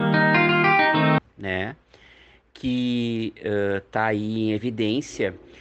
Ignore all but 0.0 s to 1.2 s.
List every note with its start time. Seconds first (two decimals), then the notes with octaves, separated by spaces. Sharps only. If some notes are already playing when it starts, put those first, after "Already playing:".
Already playing: D#3 G3 A#3
0.14 D#4
0.34 F4
0.49 F4
0.64 G4
0.79 D#4
0.94 D#3 A3 C4 D#4